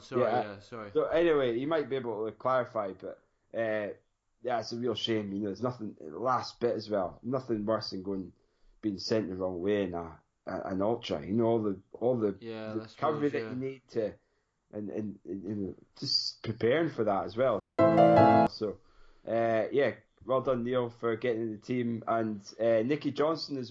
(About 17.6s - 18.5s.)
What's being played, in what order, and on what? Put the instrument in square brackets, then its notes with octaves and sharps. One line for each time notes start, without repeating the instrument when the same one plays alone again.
[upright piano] A2 E3 C5 E5
D5 F5
A2 E3 E5 G#5